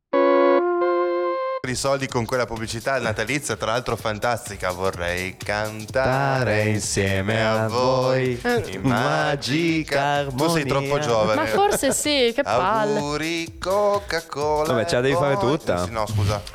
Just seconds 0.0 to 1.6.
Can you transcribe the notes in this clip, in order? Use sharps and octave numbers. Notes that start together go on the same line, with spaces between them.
C#4 F4 B4 C#5
C5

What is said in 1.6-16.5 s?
di soldi con quella pubblicità natalizia, tra l'altro fantastica. Vorrei cantare insieme a voi in magica. Tu sei troppo giovane. Ma forse sì, che palle. Auguri Coca-Cola. Vabbè, ce la devi fare tutta. Sì, no, scusa.